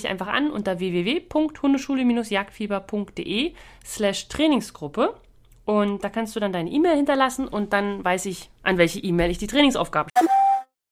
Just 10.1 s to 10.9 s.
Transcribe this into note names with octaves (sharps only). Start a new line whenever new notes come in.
F#5
E4
G5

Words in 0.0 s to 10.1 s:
dich einfach an unter www.hundeschule-jagdfieber.de slash Trainingsgruppe. Und da kannst du dann deine E-Mail hinterlassen und dann weiß ich, an welche E-Mail ich die Trainingsaufgabe